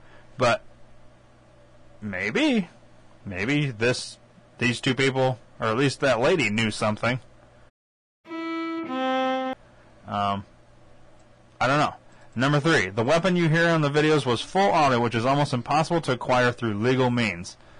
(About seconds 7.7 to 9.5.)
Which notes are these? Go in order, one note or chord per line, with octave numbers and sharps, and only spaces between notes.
E4
C4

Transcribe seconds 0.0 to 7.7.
but maybe, maybe this, these two people, or at least that lady, knew something.